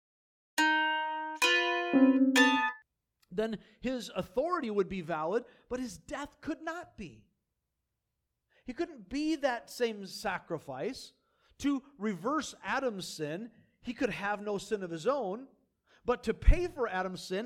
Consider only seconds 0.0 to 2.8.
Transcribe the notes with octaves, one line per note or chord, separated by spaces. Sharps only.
D#4
F4 B4
C4 C#4
B3 A5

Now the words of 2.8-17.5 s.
then his authority would be valid, but his death could not be. He couldn't be that same sacrifice. To reverse Adam's sin, he could have no sin of his own, but to pay for Adam's sin,